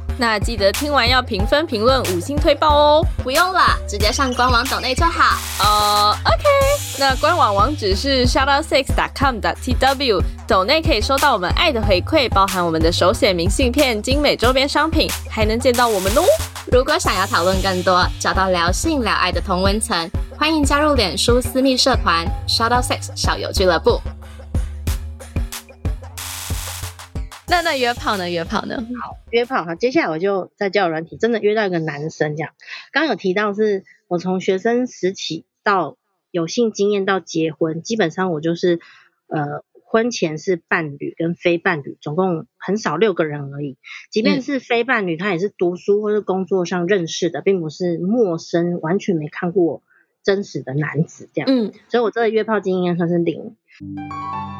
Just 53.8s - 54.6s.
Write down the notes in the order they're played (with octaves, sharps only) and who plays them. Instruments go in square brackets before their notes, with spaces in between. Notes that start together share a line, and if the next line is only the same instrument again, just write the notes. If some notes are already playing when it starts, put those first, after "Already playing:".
Already playing: [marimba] F#2 D3 G3 D4
[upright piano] G5
C#6
B5
[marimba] F#2 C#3 G3 [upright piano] A5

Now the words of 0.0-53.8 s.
那记得听完要评分、评论、五星推爆哦！不用了，直接上官网抖内就好。呃，OK，那官网网址是 shoutoutsix.com.tw，抖内可以收到我们爱的回馈，包含我们的手写明信片、精美周边商品，还能见到我们哦。如果想要讨论更多，找到聊性聊爱的同温层，欢迎加入脸书私密社团 shoutoutsix 小友俱乐部。那那约炮呢？约炮呢？好，约炮哈。接下来我就在交友软体，真的约到一个男生，这样。刚刚有提到是我从学生时期到有性经验到结婚，基本上我就是呃婚前是伴侣跟非伴侣，总共很少六个人而已。即便是非伴侣，他也是读书或是工作上认识的，并不是陌生，完全没看过真实的男子这样。嗯，所以我这个约炮经验算是零。